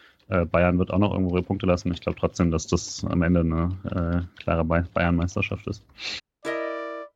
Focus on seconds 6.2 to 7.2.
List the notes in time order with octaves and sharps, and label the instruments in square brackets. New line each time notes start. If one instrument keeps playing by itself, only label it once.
[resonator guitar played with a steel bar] E4 A#4 D#5 [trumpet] D5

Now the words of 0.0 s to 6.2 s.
Äh, Bayern wird auch noch irgendwo ihre Punkte lassen. Ich glaube trotzdem, dass das am Ende eine äh, klare Bayern-Meisterschaft ist.